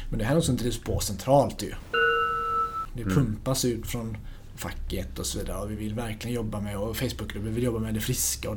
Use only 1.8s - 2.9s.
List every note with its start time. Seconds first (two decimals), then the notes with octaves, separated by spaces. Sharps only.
1.93 A#4 E6 F#6 F7